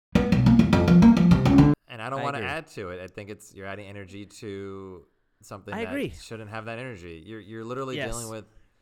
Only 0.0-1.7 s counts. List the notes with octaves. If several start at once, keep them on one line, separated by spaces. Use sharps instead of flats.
B3
B1
A#3
E2
F2
F3
A#3
F3
C3
C#2
D3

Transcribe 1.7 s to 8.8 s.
And I don't I want to add to it. I think it's you're adding energy to something I that agree. shouldn't have that energy. You're you're literally Yes. dealing with